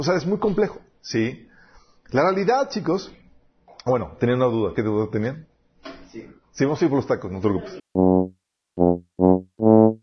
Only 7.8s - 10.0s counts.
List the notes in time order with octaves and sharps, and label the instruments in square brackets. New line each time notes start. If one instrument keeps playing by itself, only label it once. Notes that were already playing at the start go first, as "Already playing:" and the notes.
[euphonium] F#2
F2
F#2
A2